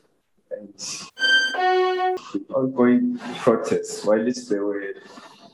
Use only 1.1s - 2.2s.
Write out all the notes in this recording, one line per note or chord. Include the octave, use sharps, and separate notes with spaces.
G6
F#4